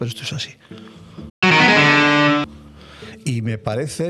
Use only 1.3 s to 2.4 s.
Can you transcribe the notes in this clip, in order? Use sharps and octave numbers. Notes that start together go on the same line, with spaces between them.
F#3
D#3
B3
G#3
D3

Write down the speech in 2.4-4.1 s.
Y me parece,